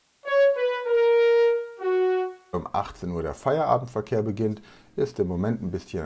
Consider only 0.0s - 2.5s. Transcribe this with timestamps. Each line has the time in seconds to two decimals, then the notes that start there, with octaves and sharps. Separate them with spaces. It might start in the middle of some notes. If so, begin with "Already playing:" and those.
0.26 C#5
0.57 B4
0.87 A#4
1.80 F#4